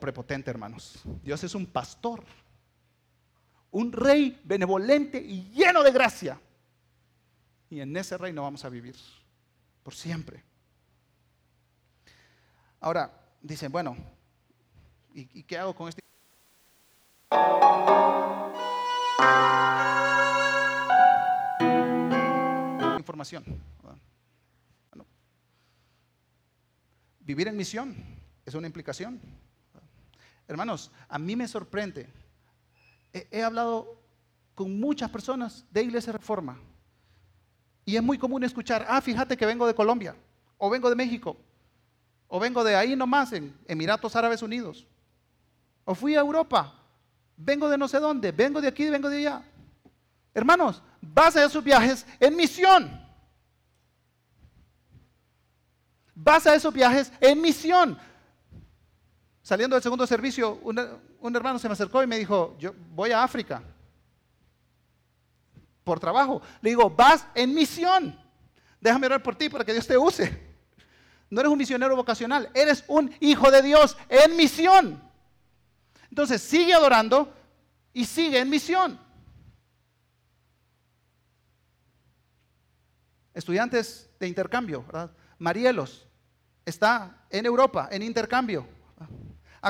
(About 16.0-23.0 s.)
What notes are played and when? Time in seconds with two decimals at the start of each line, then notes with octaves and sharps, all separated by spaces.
17.32 E3 F#3 D4
17.62 F#3 G#5
17.87 G3 C#4 D#4
18.56 B4
19.19 C3 C4 B5 F6
19.76 C#5
20.90 F#5 G5
21.60 E3 B3
22.11 C4 C5 C#5
22.79 E4 G#4 G5